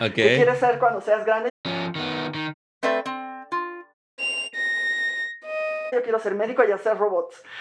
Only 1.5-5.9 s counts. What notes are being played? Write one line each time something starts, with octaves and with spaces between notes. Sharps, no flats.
F3 C#4
D#3 B3
D#3
A3 C4 A4 B4 D5 E5
C4
F4
F7
A#6
D#5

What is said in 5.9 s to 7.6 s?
Yo quiero ser médico y hacer robots.